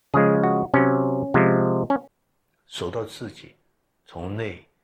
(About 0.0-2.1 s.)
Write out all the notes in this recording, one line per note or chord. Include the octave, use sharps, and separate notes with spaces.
C#3 F3 G#3 G#4
F#4
C3 F#3 C#4
C3 F3 G#3
C#4